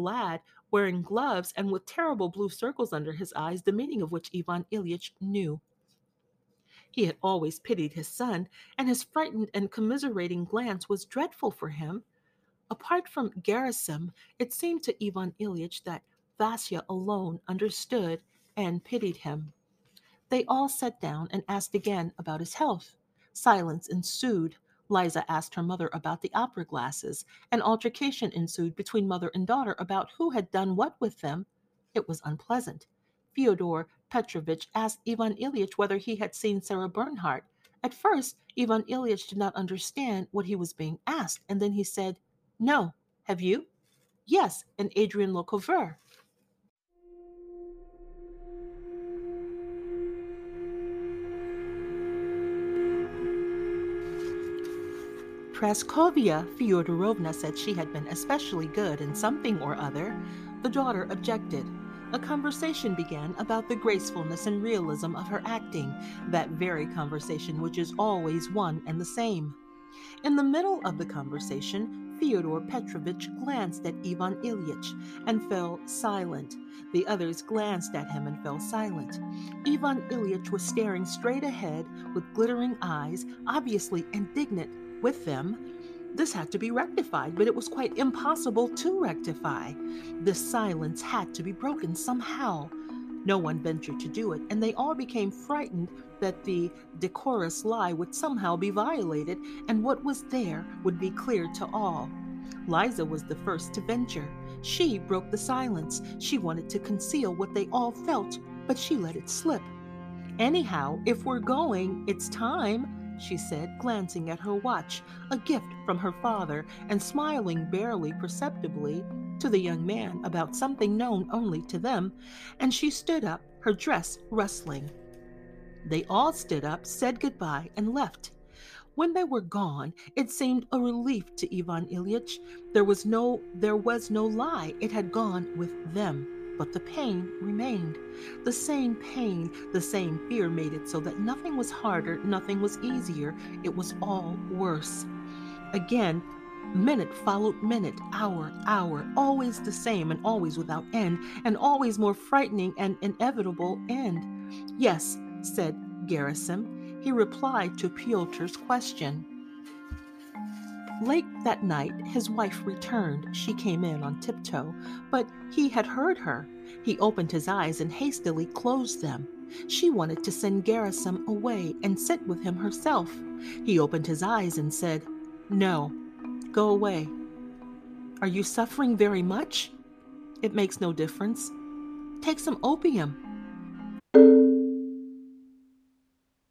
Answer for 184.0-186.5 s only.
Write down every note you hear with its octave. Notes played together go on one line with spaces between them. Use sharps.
C4 G#4 A4 D5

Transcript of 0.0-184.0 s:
lad wearing gloves and with terrible blue circles under his eyes, the meaning of which Ivan Ilyich knew. He had always pitied his son, and his frightened and commiserating glance was dreadful for him. Apart from Gerasim, it seemed to Ivan Ilyich that Vasya alone understood and pitied him. They all sat down and asked again about his health. Silence ensued. Liza asked her mother about the opera glasses. An altercation ensued between mother and daughter about who had done what with them. It was unpleasant. Fyodor Petrovitch asked Ivan Ilyich whether he had seen Sarah Bernhardt. At first, Ivan Ilyich did not understand what he was being asked, and then he said, No. Have you? Yes, and Adrienne Lecouvreur. Praskovya Fyodorovna said she had been especially good in something or other. The daughter objected. A conversation began about the gracefulness and realism of her acting, that very conversation which is always one and the same. In the middle of the conversation, Fyodor Petrovitch glanced at Ivan Ilyich and fell silent. The others glanced at him and fell silent. Ivan Ilyich was staring straight ahead with glittering eyes, obviously indignant with them. This had to be rectified, but it was quite impossible to rectify. This silence had to be broken somehow. No one ventured to do it, and they all became frightened that the decorous lie would somehow be violated, and what was there would be clear to all. Liza was the first to venture. She broke the silence. She wanted to conceal what they all felt, but she let it slip. Anyhow, if we're going, it's time, she said, glancing at her watch, a gift from her father, and smiling barely perceptibly to the young man about something known only to them, and she stood up, her dress rustling. They all stood up, said goodbye, and left. When they were gone, it seemed a relief to Ivan Ilyich. There was no there was no lie. It had gone with them. But the pain remained. The same pain, the same fear made it so that nothing was harder, nothing was easier. It was all worse. Again, minute followed minute, hour, hour, always the same and always without end, and always more frightening and inevitable end. Yes, said Gerasim. He replied to Pyotr's question. Late that night, his wife returned. She came in on tiptoe, but he had heard her. He opened his eyes and hastily closed them. She wanted to send Gerasim away and sit with him herself. He opened his eyes and said, No, go away. Are you suffering very much? It makes no difference. Take some opium.